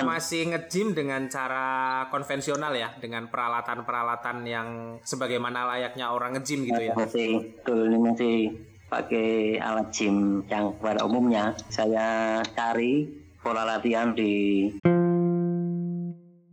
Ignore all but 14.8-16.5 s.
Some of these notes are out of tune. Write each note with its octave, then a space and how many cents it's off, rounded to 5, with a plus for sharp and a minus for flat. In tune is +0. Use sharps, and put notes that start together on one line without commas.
F3 -10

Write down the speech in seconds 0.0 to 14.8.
masih nge-gym dengan cara konvensional ya, dengan peralatan-peralatan yang sebagaimana layaknya orang nge-gym gitu ya. masih betul ini masih pakai alat gym yang pada umumnya. Saya cari pola latihan di